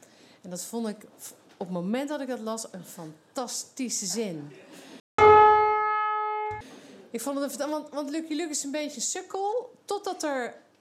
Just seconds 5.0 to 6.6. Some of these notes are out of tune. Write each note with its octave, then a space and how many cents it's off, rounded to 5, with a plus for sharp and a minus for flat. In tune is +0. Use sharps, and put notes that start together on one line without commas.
G#4 +40